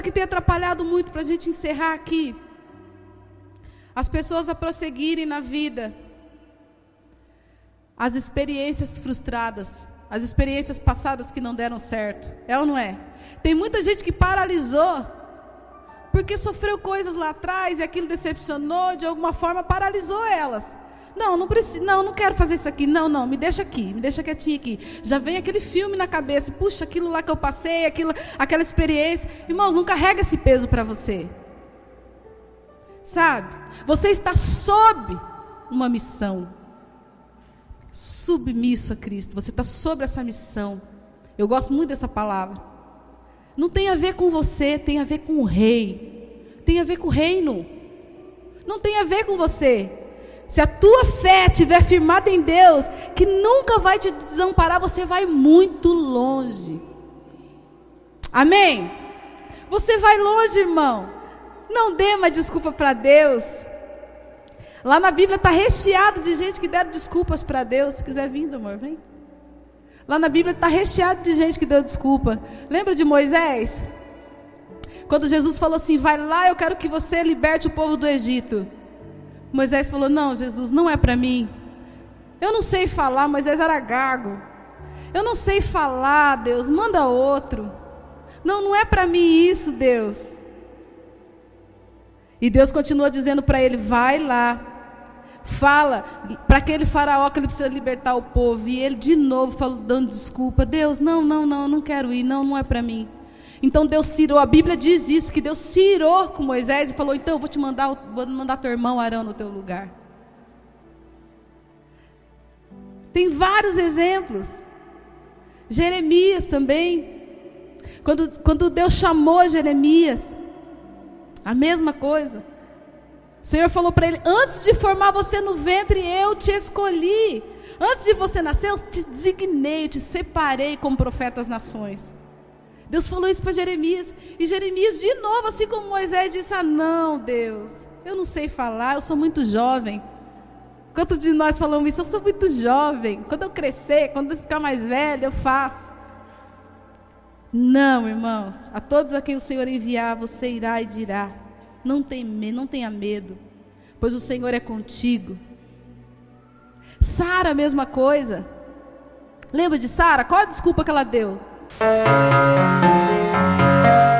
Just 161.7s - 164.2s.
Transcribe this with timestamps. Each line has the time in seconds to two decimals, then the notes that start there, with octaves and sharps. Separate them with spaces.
161.81 A3
162.06 C#3
162.31 C#3
162.57 F#3
162.82 F3
163.07 G#3
163.34 F#2
163.59 C#3
163.84 A#3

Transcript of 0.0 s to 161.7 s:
que tem atrapalhado muito para a gente encerrar aqui. As pessoas a prosseguirem na vida. As experiências frustradas. As experiências passadas que não deram certo. É ou não é? Tem muita gente que paralisou. Porque sofreu coisas lá atrás e aquilo decepcionou, de alguma forma paralisou elas. Não, não preciso, não, não quero fazer isso aqui. Não, não, me deixa aqui, me deixa quietinho aqui. Já vem aquele filme na cabeça, puxa, aquilo lá que eu passei, aquilo, aquela experiência. Irmãos, não carrega esse peso para você. Sabe? Você está sob uma missão. Submisso a Cristo. Você está sobre essa missão. Eu gosto muito dessa palavra. Não tem a ver com você, tem a ver com o rei. Tem a ver com o reino. Não tem a ver com você. Se a tua fé estiver firmada em Deus, que nunca vai te desamparar, você vai muito longe. Amém? Você vai longe, irmão. Não dê mais desculpa para Deus. Lá na Bíblia está recheado de gente que deram desculpas para Deus. Se quiser vir, amor, vem. Lá na Bíblia está recheado de gente que deu desculpa. Lembra de Moisés? Quando Jesus falou assim: Vai lá, eu quero que você liberte o povo do Egito. Moisés falou: Não, Jesus, não é para mim. Eu não sei falar, Moisés era gago. Eu não sei falar, Deus, manda outro. Não, não é para mim isso, Deus. E Deus continua dizendo para ele: Vai lá. Fala para aquele faraó que ele precisa libertar o povo. E ele de novo falou, dando desculpa: Deus, não, não, não, não quero ir, não, não é para mim. Então Deus cirou, a Bíblia diz isso, que Deus cirou com Moisés e falou: então eu vou te mandar, vou mandar teu irmão Arão no teu lugar. Tem vários exemplos. Jeremias também. Quando, quando Deus chamou Jeremias, a mesma coisa. O Senhor falou para ele: Antes de formar você no ventre, eu te escolhi. Antes de você nascer, eu te designei, te separei como profeta das nações. Deus falou isso para Jeremias. E Jeremias, de novo, assim como Moisés, disse: Ah, não, Deus, eu não sei falar, eu sou muito jovem. Quantos de nós falamos isso? Eu sou muito jovem. Quando eu crescer, quando eu ficar mais velho, eu faço. Não, irmãos. A todos a quem o Senhor enviar, você irá e dirá: Não, não tenha medo, pois o Senhor é contigo. Sara, mesma coisa. Lembra de Sara? Qual a desculpa que ela deu?